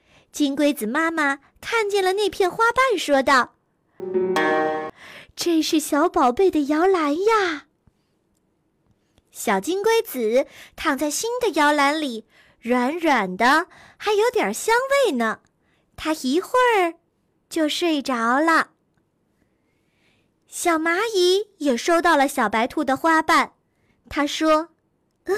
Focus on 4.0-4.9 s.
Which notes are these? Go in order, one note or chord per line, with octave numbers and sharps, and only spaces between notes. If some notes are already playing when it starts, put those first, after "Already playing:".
Already playing: F#3 G3
F#3
D#3